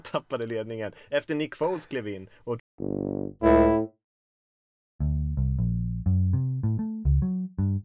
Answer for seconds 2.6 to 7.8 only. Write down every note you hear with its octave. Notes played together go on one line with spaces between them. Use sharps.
G1
C#2 A2 E4
D2
C2
A#1
F#2
C3
A2
A3
C#2
F#3
G2